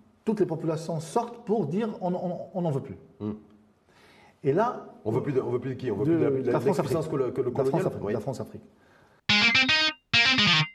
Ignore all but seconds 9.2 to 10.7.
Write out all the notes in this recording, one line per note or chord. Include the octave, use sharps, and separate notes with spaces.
G#3
A#3
C4
D#4
A#3
C4
G#3
F3
D#3